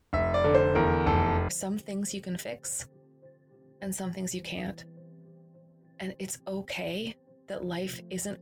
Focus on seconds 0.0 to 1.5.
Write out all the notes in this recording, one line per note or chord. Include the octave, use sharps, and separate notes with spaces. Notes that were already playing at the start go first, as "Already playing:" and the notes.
F1 E5
D5
D3
C5
E2 A#4
F1 A4